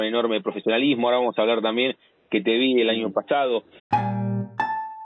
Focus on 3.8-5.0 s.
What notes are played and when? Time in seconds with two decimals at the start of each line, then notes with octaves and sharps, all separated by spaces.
3.93 A#2 G3 G#5
4.60 A5